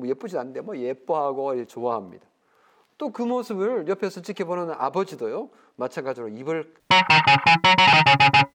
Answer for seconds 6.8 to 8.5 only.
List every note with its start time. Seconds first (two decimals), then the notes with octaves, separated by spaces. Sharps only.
6.91 F#3
7.10 D#3
7.27 C#3
7.47 E3
7.64 F#3
7.78 F#3
7.87 C#3
7.93 D#3
8.06 C#3
8.20 C#3
8.34 C#3